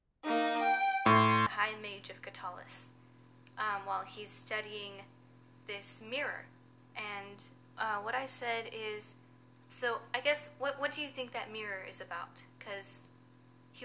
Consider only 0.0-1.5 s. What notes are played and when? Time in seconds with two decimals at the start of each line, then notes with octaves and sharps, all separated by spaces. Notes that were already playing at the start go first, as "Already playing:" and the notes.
0.24 A#3 D#4
0.62 G5
1.06 A2 C6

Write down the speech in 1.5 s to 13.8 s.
High Mage of Katolis, um, while he's studying this mirror. And uh, what I said is, so I guess what what do you think that mirror is about? Because he